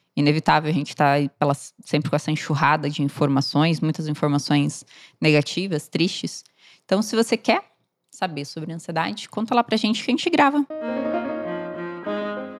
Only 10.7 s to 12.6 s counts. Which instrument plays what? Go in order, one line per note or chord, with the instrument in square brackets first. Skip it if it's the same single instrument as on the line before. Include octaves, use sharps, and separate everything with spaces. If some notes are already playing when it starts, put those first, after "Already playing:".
Already playing: [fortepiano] D#4
[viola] A#3
[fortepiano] C4
C#4
D#4
[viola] A#3 [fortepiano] F4
[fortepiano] C#4
D#4
[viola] F3
F3
[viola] G#3 [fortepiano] D#4
[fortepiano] D#4
C4